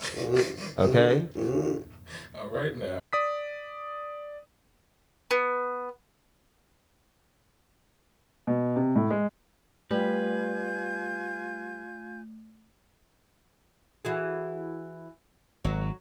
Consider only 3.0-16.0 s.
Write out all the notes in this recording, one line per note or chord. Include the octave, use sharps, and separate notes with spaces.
D5 D#6 B6
B3
B2
C3
A2
G#3
G3 A3 F4 B4 G#5 G6
E3 F#4 G#4
G#1 F#3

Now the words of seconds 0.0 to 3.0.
Mm-hmm. Okay? All right now.